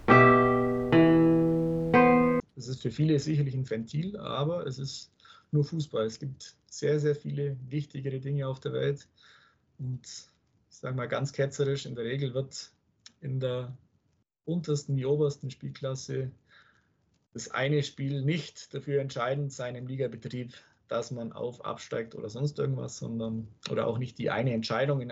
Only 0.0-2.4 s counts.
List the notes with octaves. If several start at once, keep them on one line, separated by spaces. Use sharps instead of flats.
B2 G4 E5
E3
B3 C5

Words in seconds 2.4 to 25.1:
es ist für viele sicherlich ein Ventil, aber es ist nur Fußball. Es gibt sehr, sehr viele wichtigere Dinge auf der Welt, und ich sage mal ganz ketzerisch, in der Regel wird in der untersten, die obersten Spielklasse das eine Spiel nicht dafür entscheidend sein im Ligabetrieb, dass man auf absteigt oder sonst irgendwas, sondern oder auch nicht die eine Entscheidung in